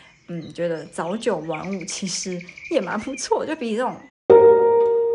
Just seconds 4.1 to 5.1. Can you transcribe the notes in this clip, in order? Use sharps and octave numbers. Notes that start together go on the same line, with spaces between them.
A#4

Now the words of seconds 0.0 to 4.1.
嗯，觉得早九晚五其实也蛮不错，就比这种